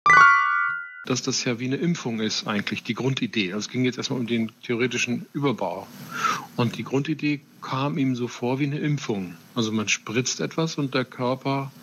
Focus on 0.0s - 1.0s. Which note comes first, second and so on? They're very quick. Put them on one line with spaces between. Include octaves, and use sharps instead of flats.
D6 B6 F#6 C#6 F6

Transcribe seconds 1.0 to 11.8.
dass das ja wie eine Impfung ist eigentlich die Grundidee. Also es ging jetzt erstmal um den theoretischen Überbau und die Grundidee kam ihm so vor wie eine Impfung. Also man spritzt etwas und der Körper,